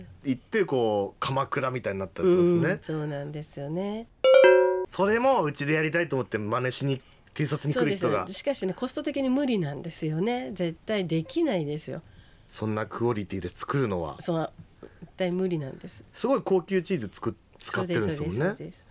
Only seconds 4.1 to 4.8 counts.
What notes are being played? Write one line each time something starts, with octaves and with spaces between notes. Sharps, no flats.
C5
C#5
F#4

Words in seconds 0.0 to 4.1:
いってこう鎌倉みたいになったりするんですね、そうなんですよね。